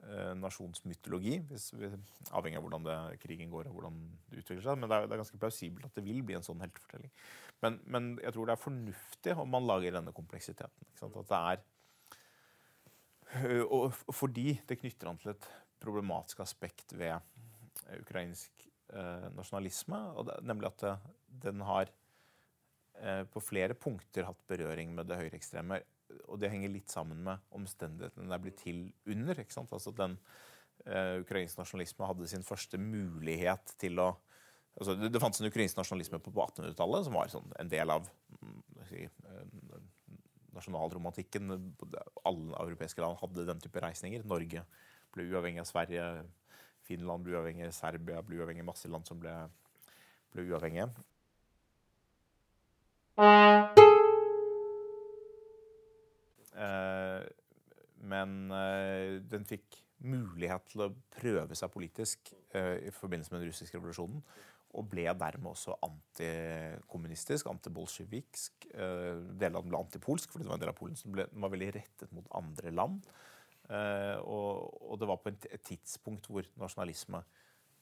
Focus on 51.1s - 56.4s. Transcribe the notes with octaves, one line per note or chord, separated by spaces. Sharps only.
G#3
G#4 A4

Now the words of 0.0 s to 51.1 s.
nasjonsmytologi, hvis vi, avhengig av hvordan det, krigen går og hvordan det utvikler seg. Men det er, det er, ganske plausibelt at det vil bli en sånn heltefortelling. Men, men, jeg tror det er fornuftig om man lager denne kompleksiteten. At det er og fordi det knytter an til et problematisk aspekt ved ukrainsk eh, nasjonalisme, det, nemlig at det, den har eh, på flere punkter hatt berøring med det høyreekstreme og det henger litt sammen med omstendighetene er blitt til under. ikke sant? Altså den uh, Ukrainsk nasjonalisme hadde sin første mulighet til å altså Det, det fantes en ukrainsk nasjonalisme på, på 1800-tallet som var sånn, en del av mm, si, uh, nasjonalromantikken. Alle europeiske land hadde den type reisninger. Norge ble uavhengig av Sverige. Finland ble uavhengig, Serbia ble uavhengig, masse land som ble, ble uavhengige.